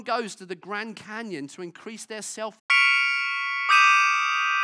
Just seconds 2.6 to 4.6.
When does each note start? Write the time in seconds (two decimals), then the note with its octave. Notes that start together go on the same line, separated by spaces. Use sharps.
2.70 C#6 F6 B6 C#7 D7 F7
3.69 D6 D#6 G6 B6 D#7 E7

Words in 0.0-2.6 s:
goes to the Grand Canyon to increase their self